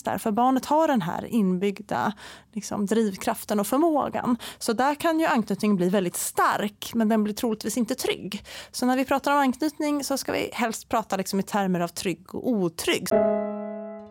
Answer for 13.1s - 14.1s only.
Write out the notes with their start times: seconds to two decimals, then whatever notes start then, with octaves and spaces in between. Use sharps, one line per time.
13.11 G#3 E5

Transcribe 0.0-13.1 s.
där. För barnet har den här inbyggda liksom, drivkraften och förmågan. Så där kan ju anknytningen bli väldigt stark men den blir troligtvis inte trygg. Så när vi pratar om anknytning så ska vi helst prata liksom i termer av trygg och otrygg